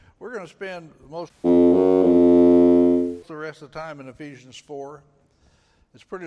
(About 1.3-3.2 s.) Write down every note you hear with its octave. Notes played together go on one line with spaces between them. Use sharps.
F2
F#2
F2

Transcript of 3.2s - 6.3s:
of the rest of the time in Ephesians 4. It's pretty